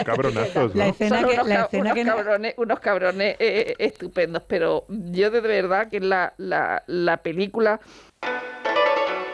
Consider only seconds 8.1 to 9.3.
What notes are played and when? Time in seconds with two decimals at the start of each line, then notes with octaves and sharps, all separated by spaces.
8.23 D3 G#3 B3
8.65 E3 A3 A4 C#5
8.76 B4 D5
8.86 A4 C#5
8.96 A4 C#5
9.07 B2 F#3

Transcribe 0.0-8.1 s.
qué cabronazos, La ¿no? escena Son que- unos, la escena unos que no- cabrones, unos cabrones eh, estupendos, pero yo de verdad que es la, la, la película